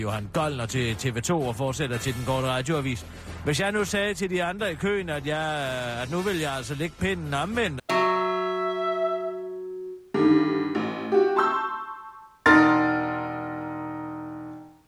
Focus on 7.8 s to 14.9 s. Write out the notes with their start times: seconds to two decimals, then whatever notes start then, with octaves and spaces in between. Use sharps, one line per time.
7.89 F#3 E5
10.14 G2 D3 D#3
10.75 A1
11.12 F#4 G4
11.36 A5 C6 C#6 E6 G6
12.46 E1 D#4 A#4 C6 F6 A6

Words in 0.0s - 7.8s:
Johan Goldner til TV2 og fortsætter til den korte radioavis. Hvis jeg nu sagde til de andre i køen, at, jeg, at nu vil jeg altså lægge pinden omvendt,